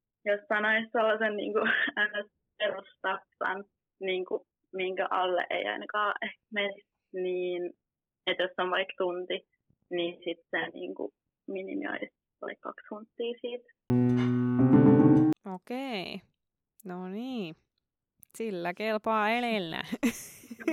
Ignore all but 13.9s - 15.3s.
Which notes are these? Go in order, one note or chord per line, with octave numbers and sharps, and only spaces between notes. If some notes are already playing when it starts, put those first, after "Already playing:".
Already playing: B2
C3
D3
D3
D#3